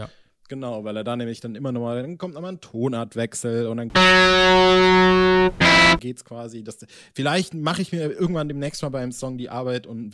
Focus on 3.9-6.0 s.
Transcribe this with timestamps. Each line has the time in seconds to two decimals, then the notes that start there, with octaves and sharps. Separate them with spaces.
3.96 F#3
5.62 F2 E4